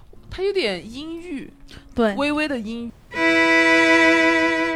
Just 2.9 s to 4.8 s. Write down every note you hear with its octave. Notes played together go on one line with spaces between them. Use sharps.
E4 B4